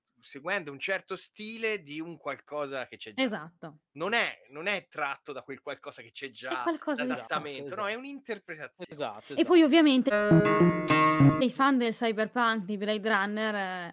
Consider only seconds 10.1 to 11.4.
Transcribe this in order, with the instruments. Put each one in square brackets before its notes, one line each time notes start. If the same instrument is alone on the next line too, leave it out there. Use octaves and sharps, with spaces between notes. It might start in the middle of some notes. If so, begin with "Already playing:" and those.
Already playing: [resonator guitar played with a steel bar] G#3
[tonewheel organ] E3
[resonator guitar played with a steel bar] D#3
[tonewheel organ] F3
[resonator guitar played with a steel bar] D#3
[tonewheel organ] C#3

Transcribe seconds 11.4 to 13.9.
i fan del cyberpunk di Blade Runner eh,